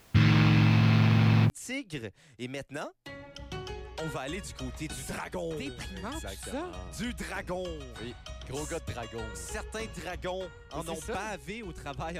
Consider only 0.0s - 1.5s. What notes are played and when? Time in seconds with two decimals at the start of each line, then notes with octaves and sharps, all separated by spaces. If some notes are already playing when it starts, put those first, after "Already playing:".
0.15 A2 D#3